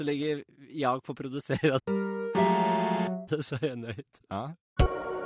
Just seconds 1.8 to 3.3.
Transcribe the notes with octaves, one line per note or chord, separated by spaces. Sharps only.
G3 A#4
F3 F#3 G#3 A3 G4 E5 A#5